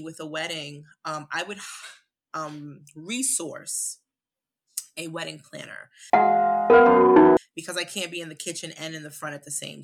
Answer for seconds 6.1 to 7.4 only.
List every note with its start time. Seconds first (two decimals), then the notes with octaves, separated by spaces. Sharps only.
6.13 G#3 F5 F#5 A#5
6.70 B3 A#4 F5
6.86 F#2
7.16 E3 D#4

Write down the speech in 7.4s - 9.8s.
because I can't be in the kitchen and in the front at the same